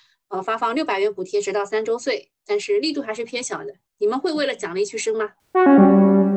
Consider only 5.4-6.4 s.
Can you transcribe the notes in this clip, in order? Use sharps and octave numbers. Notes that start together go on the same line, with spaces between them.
F#4
C#4
G3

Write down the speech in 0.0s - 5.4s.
呃，发放六百元补贴，直到三周岁，但是力度还是偏小的。你们会为了奖励去生吗？